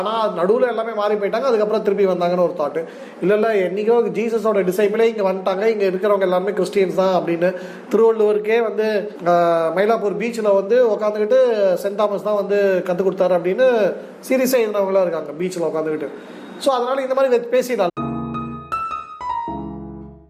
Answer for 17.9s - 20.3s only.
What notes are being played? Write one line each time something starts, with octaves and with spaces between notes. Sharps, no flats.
D#2 C#3 E3 D#6
D#6
E6
D#6
B5
A#5
C#2 C#3 E3